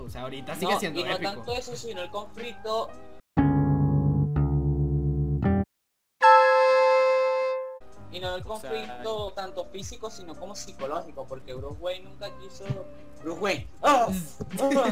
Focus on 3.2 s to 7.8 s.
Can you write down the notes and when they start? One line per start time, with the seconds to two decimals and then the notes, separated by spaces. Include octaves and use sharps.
3.37 G1 C#2 D3 C#4
4.36 C#2
5.42 D#1 F2 G3
6.22 C5 A5 E6 G#6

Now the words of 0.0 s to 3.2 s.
O sea, ahorita sigue siendo y no tanto eso, sino el conflicto.